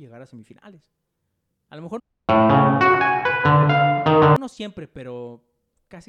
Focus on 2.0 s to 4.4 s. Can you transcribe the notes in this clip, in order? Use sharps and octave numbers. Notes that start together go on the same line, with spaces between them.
A2
C#3
F#4
G#5
B4
D3
F5
D#3
D3